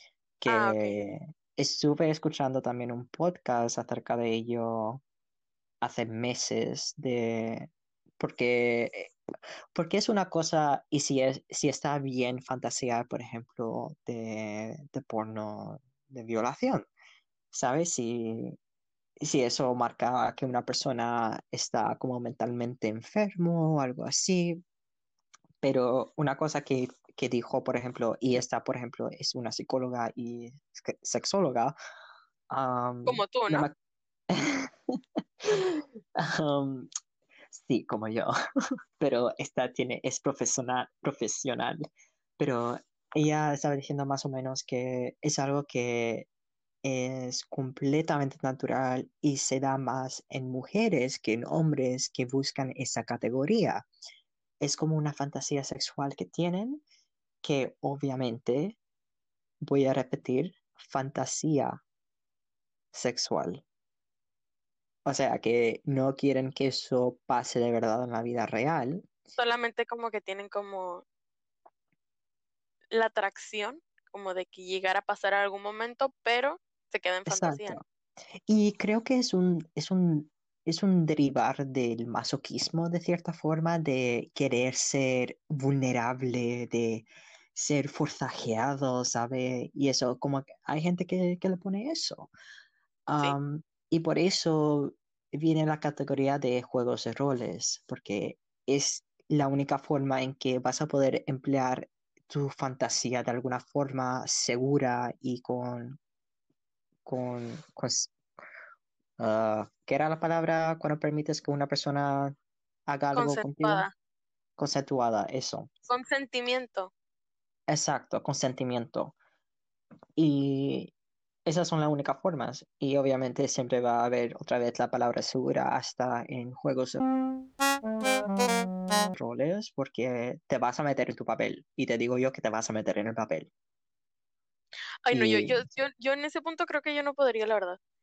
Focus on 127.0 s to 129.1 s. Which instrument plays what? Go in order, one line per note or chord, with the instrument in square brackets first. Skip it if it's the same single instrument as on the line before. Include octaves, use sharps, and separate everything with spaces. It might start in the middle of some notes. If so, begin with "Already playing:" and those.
Already playing: [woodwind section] C4
[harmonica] C#4
[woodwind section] A3
[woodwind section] G#3 [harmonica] C4
[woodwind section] G3
[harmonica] B3
[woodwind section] F#3 [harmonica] A#3
[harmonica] G#3